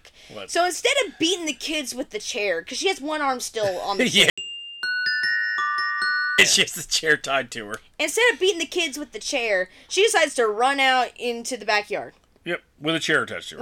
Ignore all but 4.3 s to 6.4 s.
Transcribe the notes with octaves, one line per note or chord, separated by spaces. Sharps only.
F7
F#6
A6
A#6
D6
A#6
F#6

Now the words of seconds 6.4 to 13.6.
yeah, she has the chair tied to her. Instead of beating the kids with the chair, she decides to run out into the backyard Yep, with a chair attached to her.